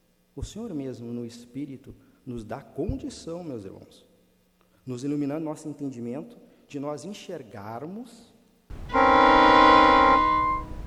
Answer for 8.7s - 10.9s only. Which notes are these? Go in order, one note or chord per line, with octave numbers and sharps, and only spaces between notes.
C4 C#4 D#4 A#4 B4 C6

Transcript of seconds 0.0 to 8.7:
o Senhor mesmo no Espírito nos dá condição, meus irmãos, nos iluminando nosso entendimento, de nós enxergarmos